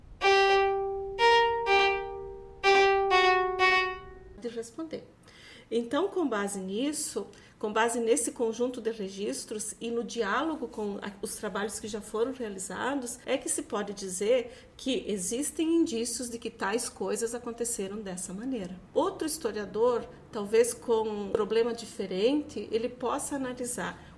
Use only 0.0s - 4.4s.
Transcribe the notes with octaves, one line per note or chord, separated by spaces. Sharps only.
G4
A#4
G4
G4
F#4
F#4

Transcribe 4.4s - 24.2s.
de responder. Então, com base nisso, com base nesse conjunto de registros e no diálogo com os trabalhos que já foram realizados, é que se pode dizer que existem indícios de que tais coisas aconteceram dessa maneira. Outro historiador, talvez com um problema diferente, ele possa analisar